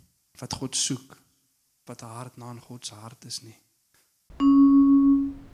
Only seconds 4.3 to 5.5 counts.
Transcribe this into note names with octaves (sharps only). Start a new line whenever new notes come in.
C#4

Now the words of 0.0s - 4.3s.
wat God soek wat 'n hart na in God se hart is nie?